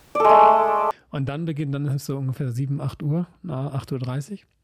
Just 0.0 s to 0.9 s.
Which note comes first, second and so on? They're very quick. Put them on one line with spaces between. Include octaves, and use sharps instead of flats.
D5 A4 G#3 A3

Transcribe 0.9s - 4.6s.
Und dann beginnt, dann ist es so ungefähr 7, 8 Uhr, na, 8.30 Uhr.